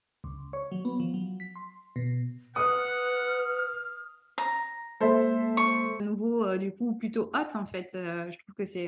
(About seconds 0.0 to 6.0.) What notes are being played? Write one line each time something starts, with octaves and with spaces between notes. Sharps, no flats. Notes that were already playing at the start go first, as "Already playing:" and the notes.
C#2
C#5
F#3
B3
F3
F#3
B6
C6
B2
B4 F#5 D#6 F6
A#5
G#3 A#3 A4 C5 E5
C#6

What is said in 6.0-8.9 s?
nouveau euh, du coup plutôt haute en fait. Euh, je trouve que c'est